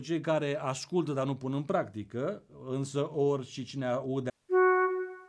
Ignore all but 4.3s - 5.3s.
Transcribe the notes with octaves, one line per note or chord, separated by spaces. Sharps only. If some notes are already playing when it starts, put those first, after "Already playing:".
F#4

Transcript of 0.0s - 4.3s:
cei care ascultă, dar nu pun în practică, însă ori și cine aude